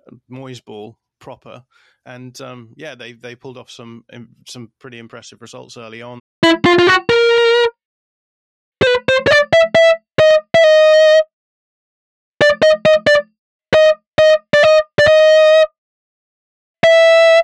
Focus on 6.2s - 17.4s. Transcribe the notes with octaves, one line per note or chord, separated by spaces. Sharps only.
E4
F4
F4
F#4
A#4
C5
B4
C5
C#5
D5
E5
E5
D#5
E5
D#5
D5
D#5
D#5
D5
D#5
D#5
D5
D#5
D5
D#5
E5